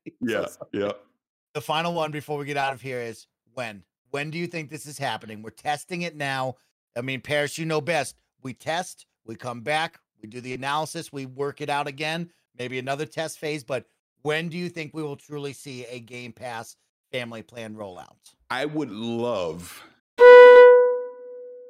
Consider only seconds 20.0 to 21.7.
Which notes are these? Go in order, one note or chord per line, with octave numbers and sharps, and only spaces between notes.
B4